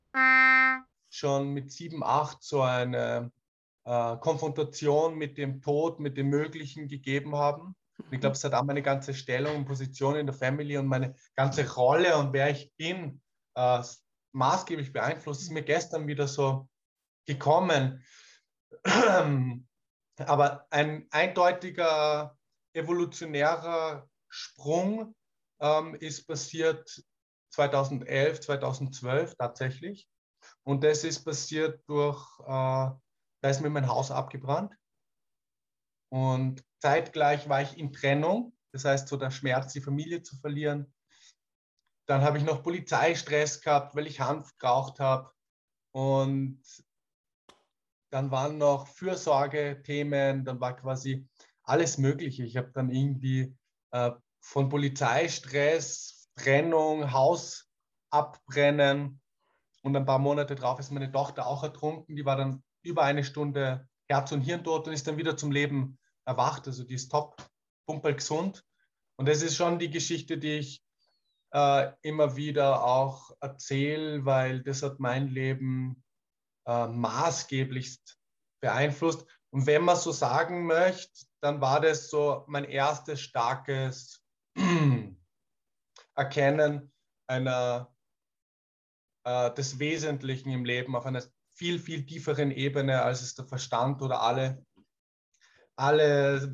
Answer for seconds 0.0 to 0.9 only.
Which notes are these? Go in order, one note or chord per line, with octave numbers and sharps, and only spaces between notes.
C4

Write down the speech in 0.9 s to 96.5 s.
schon mit sieben, acht so eine äh, Konfrontation mit dem Tod, mit dem Möglichen gegeben haben. Und ich glaube, es hat auch meine ganze Stellung und Position in der Family und meine ganze Rolle und wer ich bin äh, maßgeblich beeinflusst. ist mir gestern wieder so gekommen. Aber ein eindeutiger evolutionärer Sprung ähm, ist passiert 2011, 2012 tatsächlich. Und das ist passiert durch, äh, da ist mir mein Haus abgebrannt. Und zeitgleich war ich in Trennung. Das heißt, so der Schmerz, die Familie zu verlieren, dann habe ich noch Polizeistress gehabt, weil ich Hanf geraucht habe. Und dann waren noch Fürsorgethemen, dann war quasi alles Mögliche. Ich habe dann irgendwie äh, von Polizeistress, Trennung, Haus abbrennen und ein paar Monate drauf ist meine Tochter auch ertrunken. Die war dann über eine Stunde Herz- und Hirntod und ist dann wieder zum Leben erwacht. Also die ist top, pumperl gesund. Und das ist schon die Geschichte, die ich äh, immer wieder auch erzähle, weil das hat mein Leben äh, maßgeblichst beeinflusst. Und wenn man so sagen möchte, dann war das so mein erstes starkes Erkennen einer äh, des Wesentlichen im Leben auf einer viel, viel tieferen Ebene, als es der Verstand oder alle, alle